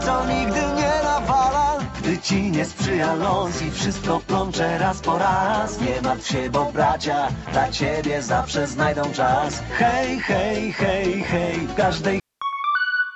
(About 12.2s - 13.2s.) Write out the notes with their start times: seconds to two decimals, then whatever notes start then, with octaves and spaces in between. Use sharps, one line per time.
12.41 C#6
12.53 C#6
12.64 D6
12.75 F#6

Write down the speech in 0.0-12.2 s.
co nigdy nie nawala. Gdy ci nie sprzyja los i wszystko plącze raz po raz. Nie martw się, bo bracia dla ciebie zawsze znajdą czas. Hej, hej, hej, hej, w każdej